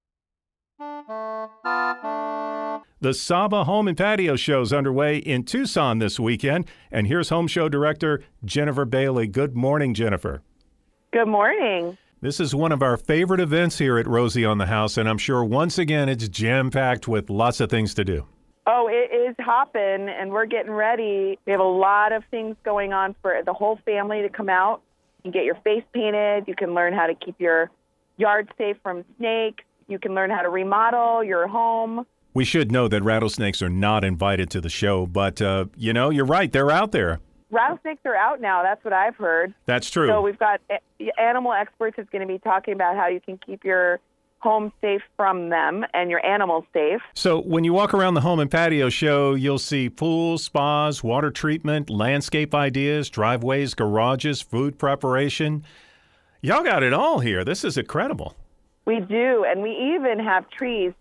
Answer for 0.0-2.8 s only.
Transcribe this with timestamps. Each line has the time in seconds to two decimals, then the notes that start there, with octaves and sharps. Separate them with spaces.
0.80 D4
1.08 A3
1.65 B3 F4 A5 F6
2.03 A3 D4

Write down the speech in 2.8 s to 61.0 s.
the SAHBA Home and Patio Show is underway in Tucson this weekend. And here's Home Show Director Jennifer Bailey. Good morning, Jennifer. Good morning. This is one of our favorite events here at Rosie on the House, and I'm sure once again it's jam packed with lots of things to do. Oh, it is hopping, and we're getting ready. We have a lot of things going on for the whole family to come out and get your face painted. You can learn how to keep your yard safe from snakes. You can learn how to remodel your home. We should know that rattlesnakes are not invited to the show, but uh, you know, you're right, they're out there. Rattlesnakes are out now. That's what I've heard. That's true. So we've got animal experts is going to be talking about how you can keep your home safe from them and your animals safe. So when you walk around the home and patio show, you'll see pools, spas, water treatment, landscape ideas, driveways, garages, food preparation. Y'all got it all here. This is incredible. We do, and we even have trees.